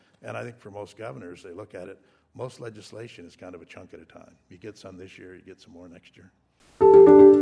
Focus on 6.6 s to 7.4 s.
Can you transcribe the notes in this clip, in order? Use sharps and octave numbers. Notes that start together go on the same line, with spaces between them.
G4 A4
G4
D4 G4
G4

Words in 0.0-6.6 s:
And I think for most governors, they look at it. Most legislation is kind of a chunk at a time. You get some this year, you get some more next year.